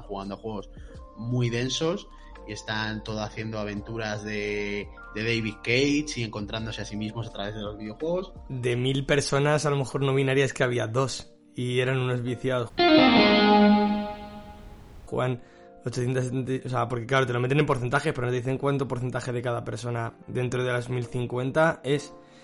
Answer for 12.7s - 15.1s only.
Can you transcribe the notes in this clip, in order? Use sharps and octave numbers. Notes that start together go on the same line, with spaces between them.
F4
D#4
C4
A#3
G#3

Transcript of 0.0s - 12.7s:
jugando juegos muy densos y están todo haciendo aventuras de, de David Cage y encontrándose a sí mismos a través de los videojuegos. De mil personas, a lo mejor no binarias que había dos y eran unos viciados,